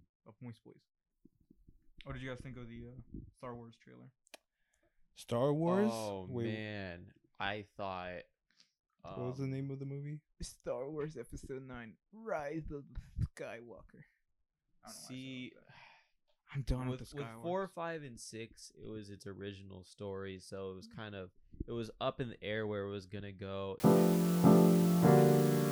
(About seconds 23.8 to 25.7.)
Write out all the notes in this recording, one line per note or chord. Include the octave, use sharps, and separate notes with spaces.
F3 A3 D4 G4 B4
F3 A3 D4 G4 B4
D3 G3 A#3 D4 F#4